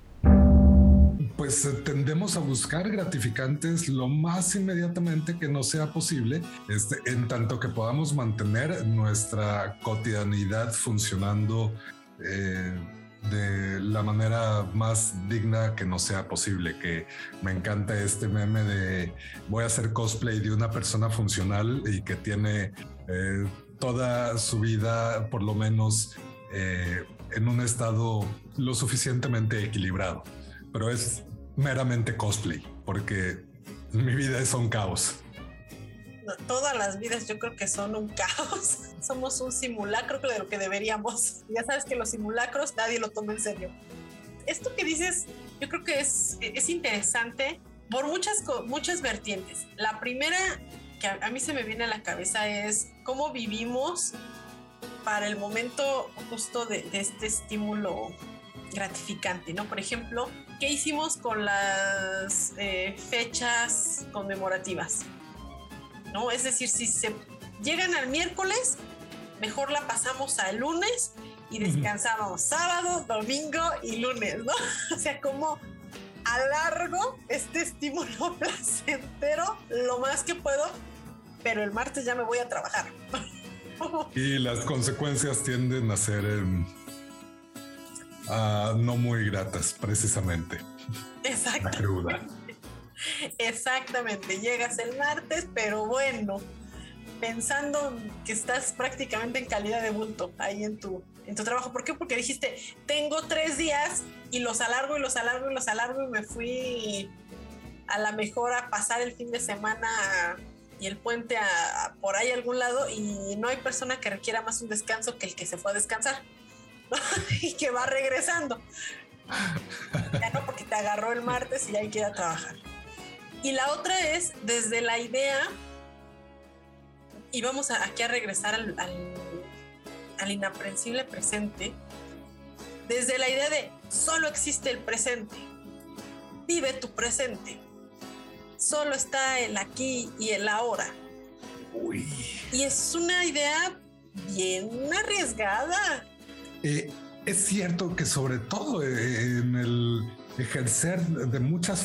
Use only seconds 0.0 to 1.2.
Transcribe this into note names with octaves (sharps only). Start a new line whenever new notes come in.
D#1 C#2 G3 B3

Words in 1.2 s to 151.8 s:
pues eh, tendemos a buscar gratificantes lo más inmediatamente que nos sea posible, este, en tanto que podamos mantener nuestra cotidianidad funcionando. Eh, de la manera más digna que nos sea posible, que me encanta este meme de voy a hacer cosplay de una persona funcional y que tiene eh, toda su vida por lo menos eh, en un estado lo suficientemente equilibrado, pero es meramente cosplay, porque mi vida es un caos. todas las vidas yo creo que son un caos. Somos un simulacro de lo que deberíamos. Ya sabes que los simulacros nadie lo toma en serio. Esto que dices, yo creo que es, es interesante por muchas, muchas vertientes. La primera que a mí se me viene a la cabeza es cómo vivimos para el momento justo de, este estímulo gratificante, ¿no? Por ejemplo, ¿qué hicimos con las eh, fechas conmemorativas? ¿No? Es decir, si se llegan al miércoles, mejor la pasamos al lunes y descansábamos sábado, domingo y lunes, ¿no? O sea, como alargo este estímulo placentero lo más que puedo, pero el martes ya me voy a trabajar. y las consecuencias tienden a ser em, no muy gratas, precisamente. Exactamente. Exactamente. Llegas el martes, pero bueno, pensando que estás prácticamente en calidad de bulto ahí en tu, en tu trabajo. ¿Por qué? Porque dijiste, tengo tres días y los alargo y los alargo y los alargo y me fui a la mejor a pasar el fin de semana y el puente a, por ahí a algún lado y no hay persona que requiera más un descanso que el que se fue a descansar y que va regresando. ya no porque te agarró el martes y hay que ir a trabajar. Y la otra es desde la idea, y vamos aquí a regresar al, al, al inaprensible presente, desde la idea de solo existe el presente, vive tu presente solo está el aquí y el ahora. Y es una idea bien arriesgada. Eh, es cierto que sobre todo eh, en el ejercer de muchas